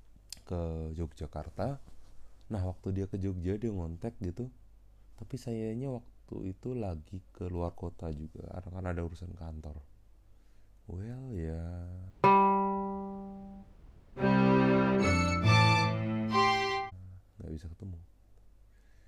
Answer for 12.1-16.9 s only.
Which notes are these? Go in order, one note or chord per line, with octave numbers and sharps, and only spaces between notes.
G3
C2 G3
F2 D4 E6 C#7
A2 E3 A5 D6
A2
G4 C6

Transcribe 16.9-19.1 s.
nggak bisa ketemu